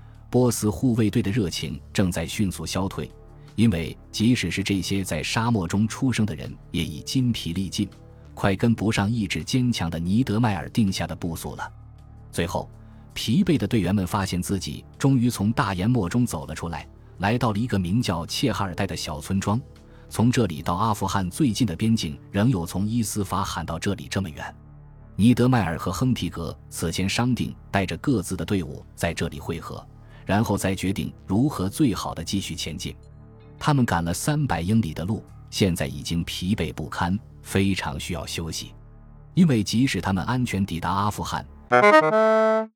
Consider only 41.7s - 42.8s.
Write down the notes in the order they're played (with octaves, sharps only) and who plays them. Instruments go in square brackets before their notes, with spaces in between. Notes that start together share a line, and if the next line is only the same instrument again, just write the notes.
[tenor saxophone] B2
G#3
D#4
D#3
A3